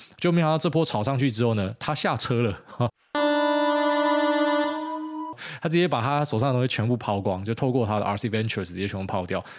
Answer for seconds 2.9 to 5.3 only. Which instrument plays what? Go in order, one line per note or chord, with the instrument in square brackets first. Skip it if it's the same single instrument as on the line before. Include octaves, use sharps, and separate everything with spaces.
[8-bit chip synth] D4 [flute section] D#4 B5